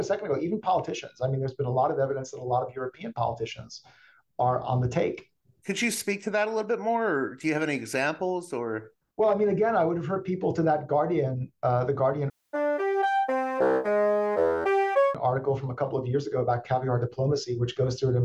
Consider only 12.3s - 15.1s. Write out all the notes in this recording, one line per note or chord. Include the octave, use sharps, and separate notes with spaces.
D4
G4
G5
C4
C2
G#3
E2
G4
C#5